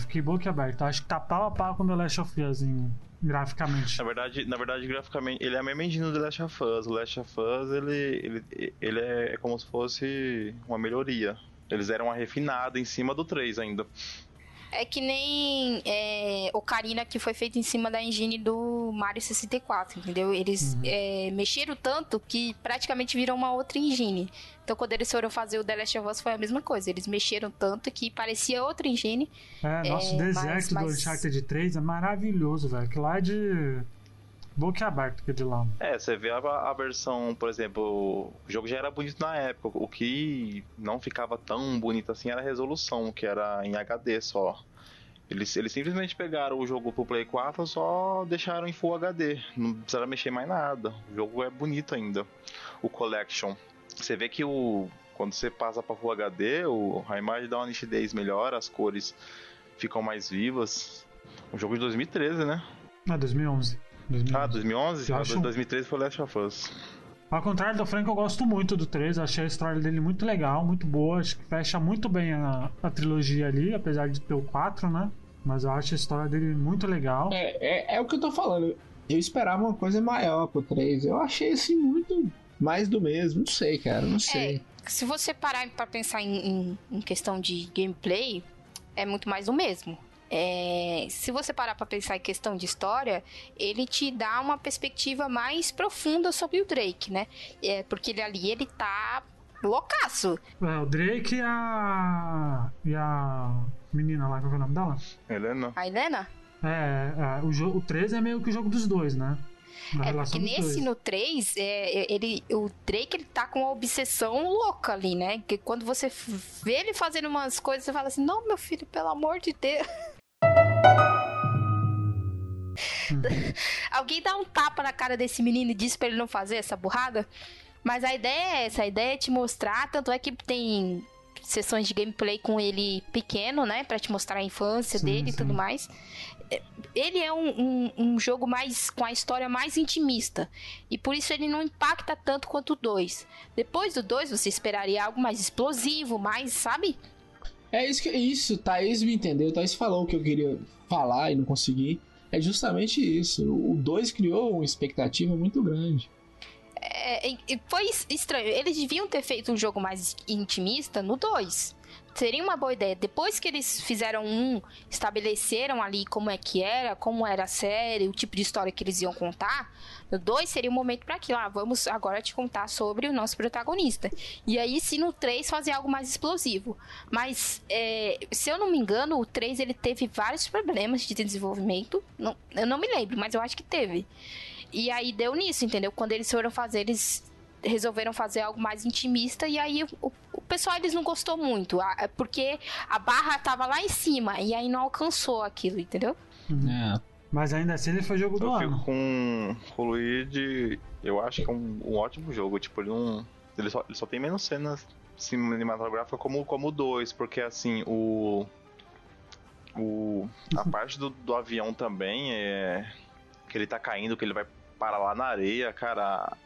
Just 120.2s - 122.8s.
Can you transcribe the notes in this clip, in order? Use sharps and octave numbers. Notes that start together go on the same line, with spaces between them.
G#2 E5
F#2
E5
G#2
A2
F#5
D#6
A2
G#2
G#2
F#2